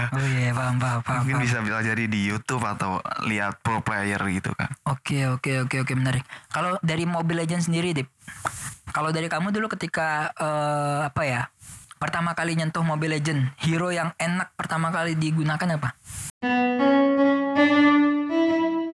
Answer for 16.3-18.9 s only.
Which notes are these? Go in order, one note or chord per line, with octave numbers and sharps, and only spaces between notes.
B3
C#4
C#4
D4
E4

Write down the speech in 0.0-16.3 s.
Oh iya, paham, paham, paham. mungkin paham. bisa pelajari di YouTube atau lihat pro player gitu kan Oke oke oke oke menarik. Kalau dari Mobile Legends sendiri, Dip. Kalau dari kamu dulu ketika eh, apa ya? Pertama kali nyentuh Mobile Legend, hero yang enak pertama kali digunakan apa?